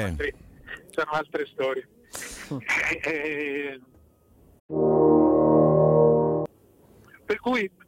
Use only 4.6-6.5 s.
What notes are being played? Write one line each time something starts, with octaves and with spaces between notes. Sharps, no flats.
D#2 A#2 D#3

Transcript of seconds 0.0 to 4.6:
altri- sono altre storie. Eh, eh,